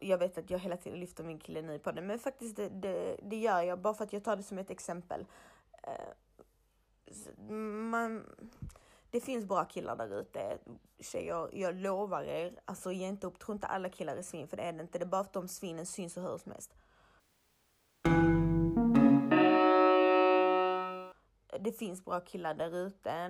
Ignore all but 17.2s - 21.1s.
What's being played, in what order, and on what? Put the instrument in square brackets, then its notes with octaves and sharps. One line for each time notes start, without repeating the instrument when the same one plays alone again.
[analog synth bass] G1 [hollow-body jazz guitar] E3
[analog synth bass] A#3
[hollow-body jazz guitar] C#3
[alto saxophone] F#3 [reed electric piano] D#4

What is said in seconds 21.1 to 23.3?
det finns bra killar där ute.